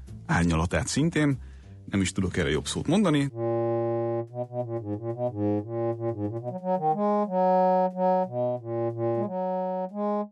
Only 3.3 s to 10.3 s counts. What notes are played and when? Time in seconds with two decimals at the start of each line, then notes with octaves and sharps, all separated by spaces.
3.31 A#2
4.30 B2
4.46 B2
4.62 A#2
4.79 G#2
4.96 A#2
5.12 B2
5.29 G#2
5.61 A#2
5.95 A#2
6.11 G#2
6.27 A#2
6.39 B2
6.50 F#3
6.60 F#3
6.77 D#3
6.93 G#3
7.26 F#3
7.93 F#3
8.26 B2
8.59 A#2
8.92 A#2
9.17 G#3
9.25 F#3
9.91 G#3